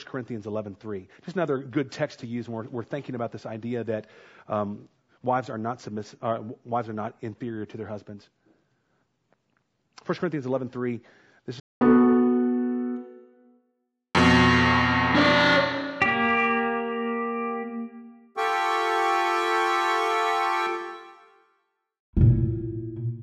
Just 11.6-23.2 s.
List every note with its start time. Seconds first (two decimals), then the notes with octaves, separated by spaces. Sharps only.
11.81 B3 F#4 A4
14.15 F2 B2
15.15 C#4 D5
16.02 A#3 G4
18.37 F4 G4 A4 G5 C#6
22.17 A#2 E4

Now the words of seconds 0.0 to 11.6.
Corinthians 11.3. Just another good text to use when we're, we're thinking about this idea that um, wives are not submiss- uh, wives are not inferior to their husbands. 1 Corinthians 11.3, this